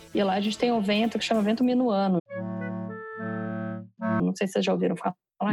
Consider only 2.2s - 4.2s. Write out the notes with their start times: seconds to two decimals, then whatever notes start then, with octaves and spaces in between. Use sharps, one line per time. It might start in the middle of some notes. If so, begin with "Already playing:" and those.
2.29 A2 F#3 A3 C#5
2.58 B4
2.87 A4
3.15 A2 F#3 A3
4.00 A2 F#3 A3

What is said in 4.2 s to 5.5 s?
Não sei se vocês já ouviram falar.